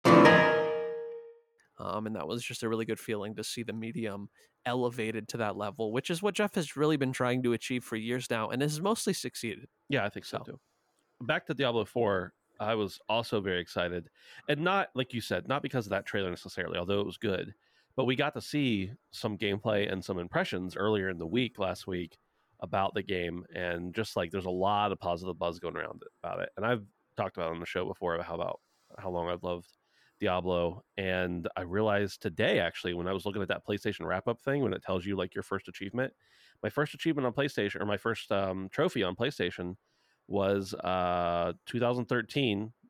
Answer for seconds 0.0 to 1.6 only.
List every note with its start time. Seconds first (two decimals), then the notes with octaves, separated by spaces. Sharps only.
0.05 F2 A2 D3 E3 F3
0.25 A#4 D#5 G#5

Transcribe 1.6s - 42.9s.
um and that was just a really good feeling to see the medium elevated to that level which is what jeff has really been trying to achieve for years now and has mostly succeeded Yeah, I think so So. too. Back to Diablo 4, I was also very excited. And not, like you said, not because of that trailer necessarily, although it was good, but we got to see some gameplay and some impressions earlier in the week last week about the game. And just like there's a lot of positive buzz going around about it. And I've talked about on the show before about how about how long I've loved Diablo. And I realized today, actually, when I was looking at that PlayStation wrap up thing, when it tells you like your first achievement, my first achievement on PlayStation or my first um, trophy on PlayStation was uh 2013